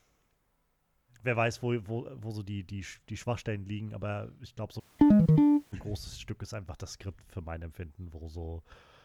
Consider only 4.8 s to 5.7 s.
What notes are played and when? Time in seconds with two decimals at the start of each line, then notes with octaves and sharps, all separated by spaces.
5.01 D4
5.10 G#3
5.19 E3
5.28 D#3
5.38 D4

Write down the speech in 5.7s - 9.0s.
ein großes Stück ist einfach das Skript für mein Empfinden, wo so,